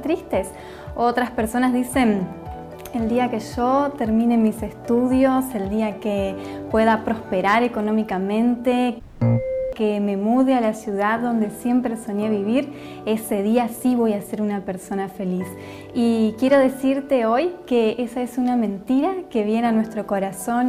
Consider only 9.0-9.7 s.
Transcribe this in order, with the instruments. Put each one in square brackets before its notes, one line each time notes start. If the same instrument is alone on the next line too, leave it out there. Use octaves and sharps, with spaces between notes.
[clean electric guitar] A#2 [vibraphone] C5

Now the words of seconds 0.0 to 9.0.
tristes. Otras personas dicen, el día que yo termine mis estudios, el día que pueda prosperar económicamente,